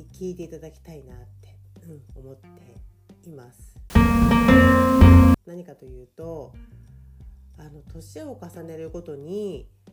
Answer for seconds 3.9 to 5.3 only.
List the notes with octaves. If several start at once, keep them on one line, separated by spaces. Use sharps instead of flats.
F2 A#3
F2
A#3
F2 C4
F2 A#3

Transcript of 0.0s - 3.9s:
聞いていただきたいなって、うん、思っています。